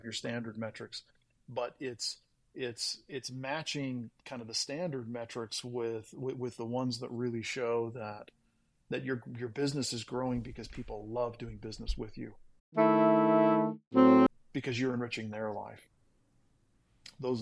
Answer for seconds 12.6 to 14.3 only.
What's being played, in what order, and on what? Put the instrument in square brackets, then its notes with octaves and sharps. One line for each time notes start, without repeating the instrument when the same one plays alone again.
[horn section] D#3 A3 E4
A2 F#3 C4